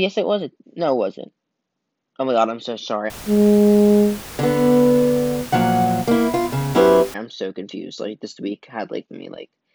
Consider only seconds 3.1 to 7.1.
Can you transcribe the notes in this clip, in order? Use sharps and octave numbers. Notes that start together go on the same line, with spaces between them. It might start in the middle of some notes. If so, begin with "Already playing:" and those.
G#3
D3 B3
A#2 F3 F#3 F#5
A#3 E4
F4
C#3
F#3 C#4 E4 G4 B4 C5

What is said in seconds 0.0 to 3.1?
Yes, it was. A, no, it wasn't. Oh my god, I'm so sorry.